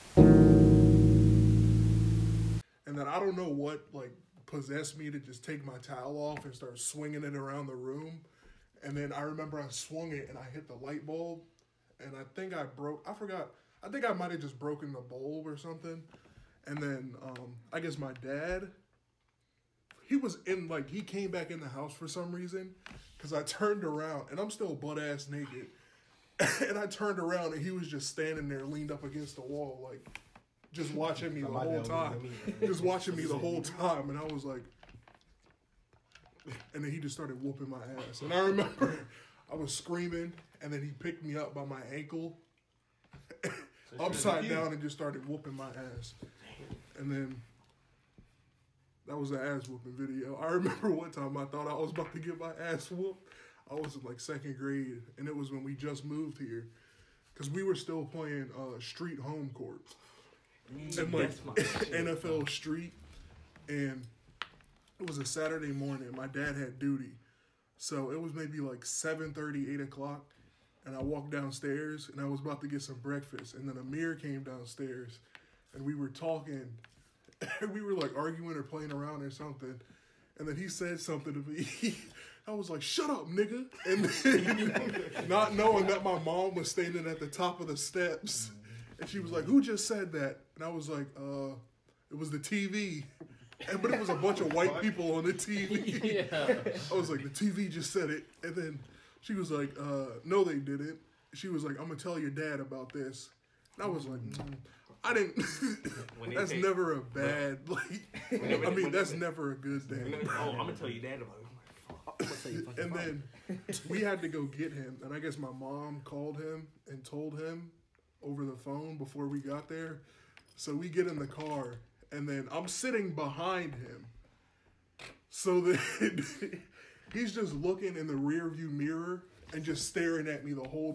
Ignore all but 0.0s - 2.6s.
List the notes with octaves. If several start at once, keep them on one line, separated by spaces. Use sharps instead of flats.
A1 A2 D#3 F#3